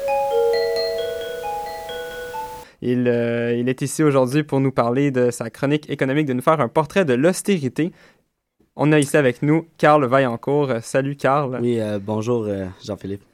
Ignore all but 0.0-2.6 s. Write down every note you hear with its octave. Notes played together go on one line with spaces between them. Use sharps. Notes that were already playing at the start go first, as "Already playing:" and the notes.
Already playing: C#5
G#5
A#4
E5
E5
B4
B4
G#5
E5
B4
B4
A5